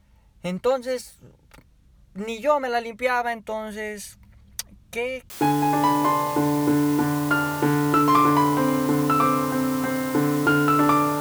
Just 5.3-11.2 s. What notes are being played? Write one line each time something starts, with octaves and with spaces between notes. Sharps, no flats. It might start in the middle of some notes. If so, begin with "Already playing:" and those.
D3 G#5
G#5
D4
B5
D4 C6
D3
D3
D3
D4 F6
D3
D3 E6
C6
D6
D3
B5
C4
D3
E6
C4 D6
C4
C4
D3
D3 F6
E6
D4
D6